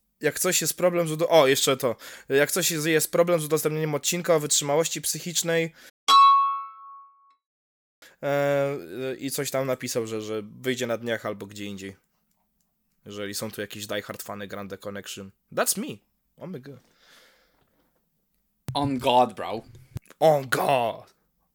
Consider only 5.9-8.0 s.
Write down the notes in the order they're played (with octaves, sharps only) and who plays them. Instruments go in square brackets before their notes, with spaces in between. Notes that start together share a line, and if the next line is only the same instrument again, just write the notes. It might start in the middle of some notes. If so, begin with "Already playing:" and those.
[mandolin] C#6 E6